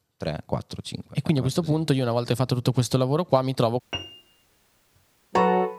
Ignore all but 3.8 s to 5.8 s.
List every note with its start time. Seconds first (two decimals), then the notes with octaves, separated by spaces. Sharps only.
3.93 F7
5.35 F#3 F#4 A4 B4 A#5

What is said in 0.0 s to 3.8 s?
3, 4, 5. E quindi a questo punto io una volta fatto tutto questo lavoro qua mi trovo